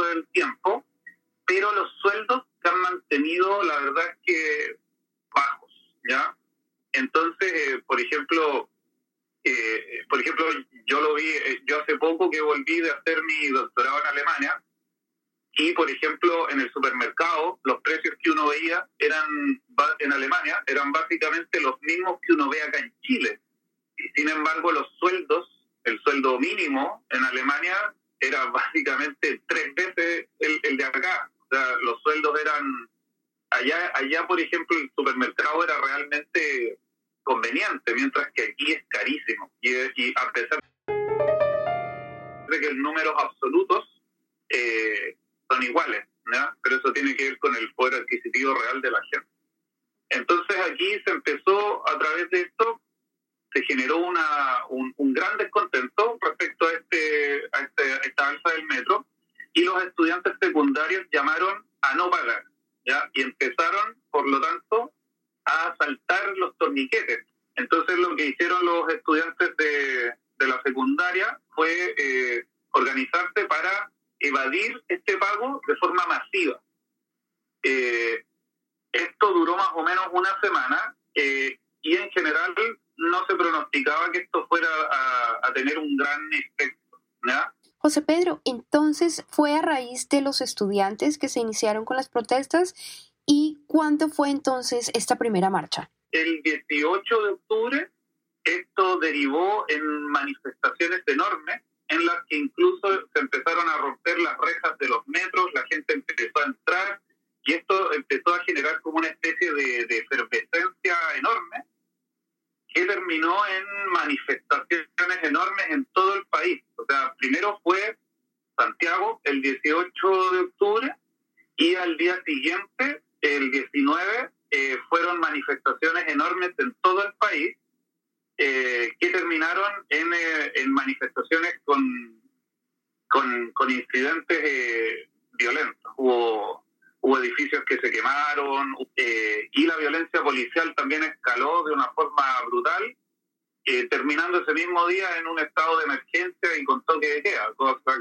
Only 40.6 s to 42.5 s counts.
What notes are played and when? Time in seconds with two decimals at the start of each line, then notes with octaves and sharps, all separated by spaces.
40.88 G#4
41.08 A4
41.20 D5
41.28 D#5
41.40 D5
41.53 D#5
41.66 F5